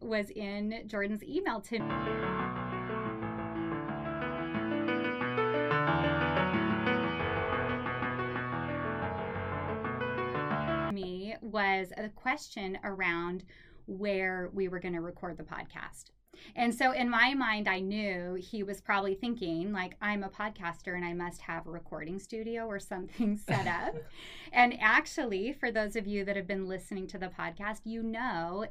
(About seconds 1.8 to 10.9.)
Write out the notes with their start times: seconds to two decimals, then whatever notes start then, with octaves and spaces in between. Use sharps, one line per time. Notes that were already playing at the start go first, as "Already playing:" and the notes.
Already playing: A2 D3
1.90 B1
2.06 A3
2.23 F#3
2.39 B2
2.56 B1
2.72 F#4
2.89 A3
3.05 A2
3.22 A1
3.38 A1
3.55 E3
3.72 D3
3.88 D2
4.05 E4
4.21 B3
4.37 E3
4.54 A2
4.71 D4
4.88 B3
5.04 B3
5.21 B2
5.37 A4
5.54 D4
5.71 D3
5.87 E2
6.04 D4
6.21 B3
6.37 F#3
6.53 A2
6.70 A2
6.86 B3
7.03 E2
7.19 F#1
7.36 F#1
7.52 B2
7.69 B3
7.86 B2
8.02 B2
8.19 F#4
8.36 B2
8.52 E2
8.68 D4
8.85 A3
9.02 F#2
9.18 F#1
9.35 F#1
9.52 D3
9.68 A3
9.84 B2
10.01 B4
10.18 F#4
10.35 D3
10.51 D2
10.68 E4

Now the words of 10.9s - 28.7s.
me was a question around where we were going to record the podcast. And so in my mind, I knew he was probably thinking, like, I'm a podcaster and I must have a recording studio or something set up. and actually, for those of you that have been listening to the podcast, you know